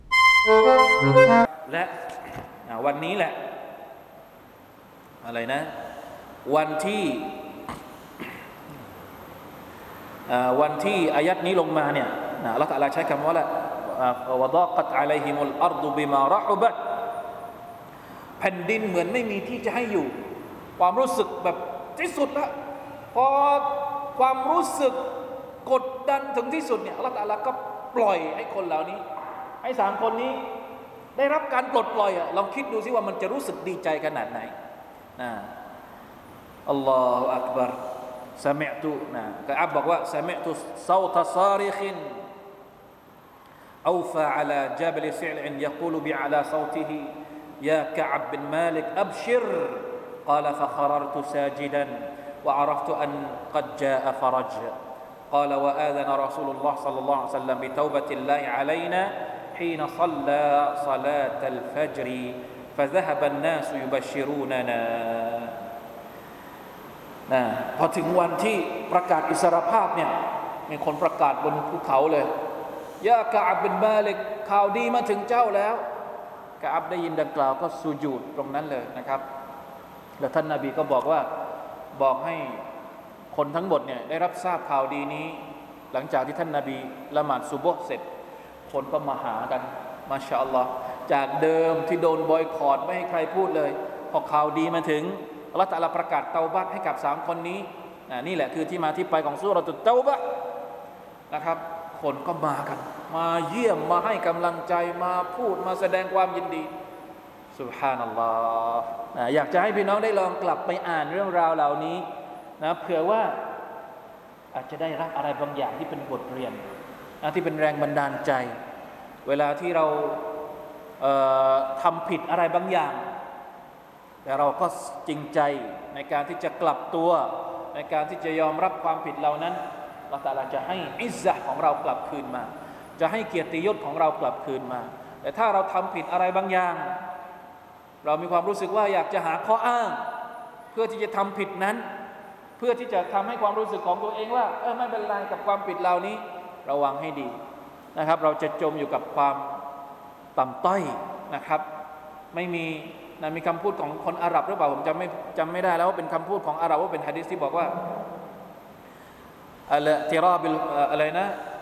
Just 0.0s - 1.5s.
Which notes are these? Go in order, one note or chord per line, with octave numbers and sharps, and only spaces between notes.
C6
A3
C4
C6
C#3
C5
A#3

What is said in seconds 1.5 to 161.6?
และวันนี้แหละอะไรนะวันที่วันที่อายัดนี้ลงมาเนี่ยอัลลอฮฺตะลาใช้คำว่าละ وضاقت عليهم الأرض بما رحبت แผ่นดินเหมือนไม่มีที่จะให้อยู่ความรู้สึกแบบที่สุดละพอความรู้สึกกดดันถึงที่สุดเนี่ยอัลลอฮฺตะลาก็ปล่อยให้คนเหล่านี้ให้สามคนนี้ได้รับการปลดปล่อยอะลองคิดดูสิว่ามันจะรู้สึกดีใจขนาดไหนนะอัลลอฮฺอักบารสมิตุนะกะอับบอกว่าสมิตุซาวตซาริขิน أوفى على جبل سعل يقول بعلى صوته يا كعب بن مالك أبشر قال فخررت ساجدا وعرفت أن قد جاء فرج قال وآذن رسول الله صلى الله عليه وسلم بتوبة الله علينا حين صلى صلاة الفجر فذهب الناس يبشروننا นะพอถึงวันที่ประกาศอิสรภาพเนี่ยมีคนประกาศบนภูเขาเลยยากาบเป็นมาเล็กข่าวดีมาถึงเจ้าแล้วกาบได้ยินดังกล่าวก็สุญูดตรงนั้นเลยนะครับแล้วท่านนาบีก็บอกว่าบอกให้คนทั้งหมดเนี่ยได้รับทราบข่าวดีนี้หลังจากที่ท่านนาบีละหมาดซุบฮ์เสร็จคนก็มาหากันมาชาอัลลอฮ์จากเดิมที่โดนบอยคอรดไม่ให้ใครพูดเลยพอข่าวดีมาถึงอัลลอฮฺตะลาประกาศเตาบัตให้กับสามคนนี้น,นี่แหละคือที่มาที่ไปของสุรตุเตาบะนะครับคนก็มากันมาเยี่ยมมาให้กำลังใจมาพูดมาแสดงความยินดีสุบฮานัลลอฮ์อยากจะให้พี่น้องได้ลองกลับไปอ่านเรื่องราวเหล่านี้นะเผื่อว่าอาจจะได้รับอะไรบางอย่างที่เป็นบทเรียนนะที่เป็นแรงบันดาลใจเวลาที่เราเทำผิดอะไรบางอย่างแต่เราก็จริงใจในการที่จะกลับตัวในการที่จะยอมรับความผิดเหล่านั้นเราแต่ละจะให้อิสระของเรากลับคืนมาจะให้เกียรติยศของเรากลับคืนมาแต่ถ้าเราทำผิดอะไรบางอย่างเรามีความรู้สึกว่าอยากจะหาข้ออ้างเพื่อที่จะทำผิดนั้นเพื่อที่จะทำให้ความรู้สึกของตัวเองว่าเออไม่เป็นไรกับความผิดเหล่านี้ระวังให้ดีนะครับ เราจะจมอยู่กับความต่ำต้อยนะครับไม่มีนะมีคำพูดของคนอาหรับหรือเปล่าผมจำไม่จำไม่ได้แล้วว่าเป็นคำพูดของอาหรับว่าเป็นฮะดิษที่บอกว่าอะไรติราบิลอะไรนะ